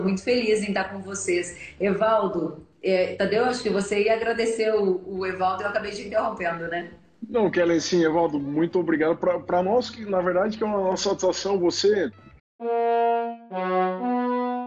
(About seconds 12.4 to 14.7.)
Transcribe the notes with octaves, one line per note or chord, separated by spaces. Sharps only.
A#3
F#3
B3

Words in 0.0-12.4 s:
muito feliz em estar com vocês. Evaldo, é, Tadeu, acho que você ia agradecer o, o Evaldo, eu acabei de interrompendo, né? Não, Kellen, sim, Evaldo, muito obrigado. Para nós, que na verdade que é uma nossa satisfação, você